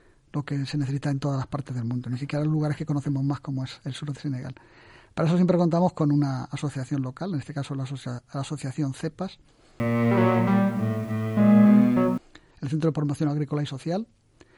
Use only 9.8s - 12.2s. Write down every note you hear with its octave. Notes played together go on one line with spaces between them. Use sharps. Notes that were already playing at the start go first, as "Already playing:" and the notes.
Already playing: A#2
G3
F#3
G3
A2
A2
A#2 G#3
B2
F#3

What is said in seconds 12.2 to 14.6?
el Centro de Formación Agrícola y Social,